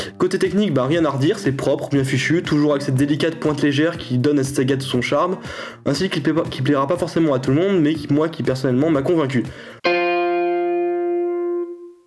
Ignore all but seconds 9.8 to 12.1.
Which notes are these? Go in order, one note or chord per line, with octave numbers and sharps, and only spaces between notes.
F4 C5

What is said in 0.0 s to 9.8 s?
Côté technique, bah rien à redire, c'est propre, bien fichu, toujours avec cette délicate pointe légère qui donne à cette saga tout son charme, ainsi qu'il plaira, pas forcément à tout le monde, mais qui, moi qui personnellement m'a convaincu.